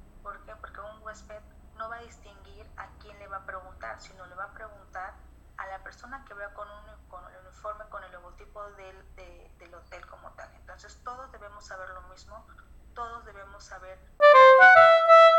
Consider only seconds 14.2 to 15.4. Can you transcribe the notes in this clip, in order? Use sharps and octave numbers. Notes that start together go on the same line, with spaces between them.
D5
C5
F#5
E5
E5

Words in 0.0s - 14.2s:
¿Por qué? Porque un huésped no va a distinguir a quién le va a preguntar, sino le va a preguntar a la persona que vea con, un, con el uniforme, con el logotipo del, del hotel como tal. Entonces todos debemos saber lo mismo, todos debemos saber